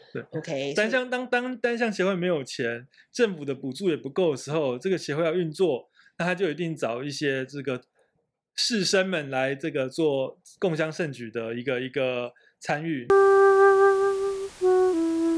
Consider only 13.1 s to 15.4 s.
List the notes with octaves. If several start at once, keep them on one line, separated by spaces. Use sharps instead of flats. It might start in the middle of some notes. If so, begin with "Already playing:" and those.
Already playing: G4
F#4
E4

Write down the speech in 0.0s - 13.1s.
对，OK。单项当当单项协会没有钱，政府的补助也不够的时候，这个协会要运作，那他就一定找一些这个士绅们来这个做共襄盛举的一个一个参与。